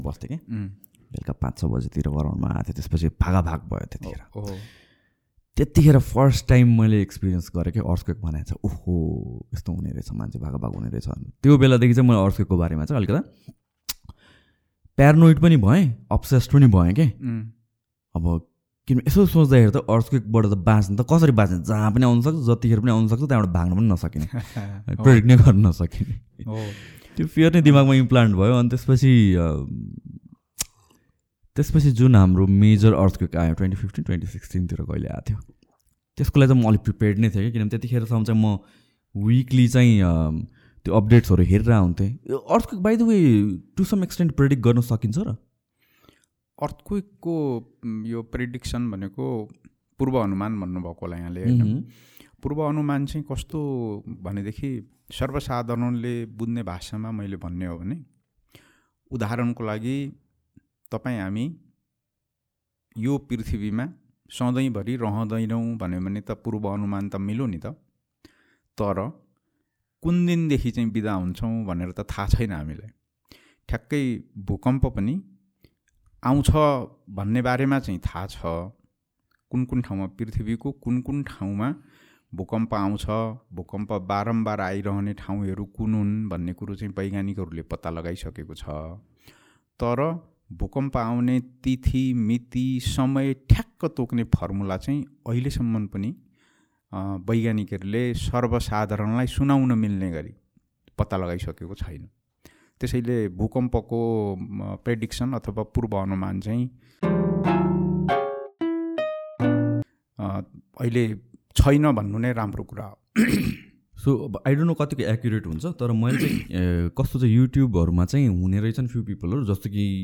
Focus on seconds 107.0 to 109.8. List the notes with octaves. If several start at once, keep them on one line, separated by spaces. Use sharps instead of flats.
D#2 F3 G3 G#3
D#2 F#3 E4 F4 E5 G#5
G4 G#4 B4 C#5 F5 G5
E4
D#5
A#2 B3 D4